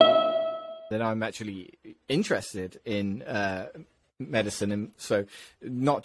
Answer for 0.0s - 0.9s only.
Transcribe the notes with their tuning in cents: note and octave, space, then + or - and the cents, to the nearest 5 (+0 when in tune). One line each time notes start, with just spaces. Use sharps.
E5 -20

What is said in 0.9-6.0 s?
and I'm actually interested in. Uh, medicine and so not